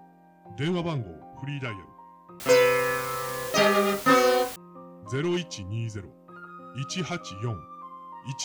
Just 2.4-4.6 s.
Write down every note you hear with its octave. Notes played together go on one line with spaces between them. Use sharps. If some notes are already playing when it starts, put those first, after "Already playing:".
C3 B4
G3 G4 D#5
B3 C4 F#4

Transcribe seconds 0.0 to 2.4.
電話番号フリーダイヤル